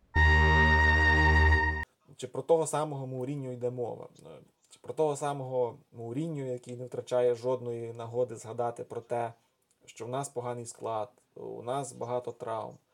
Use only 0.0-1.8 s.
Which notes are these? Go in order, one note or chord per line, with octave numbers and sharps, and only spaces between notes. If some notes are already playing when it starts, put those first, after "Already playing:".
D#2 A#5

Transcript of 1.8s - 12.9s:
Чи про того самого Мауріньо йде мова? Е, чи про того самого Мауріньо, який не втрачає жодної нагоди згадати про те, що в нас поганий склад, у нас багато травм,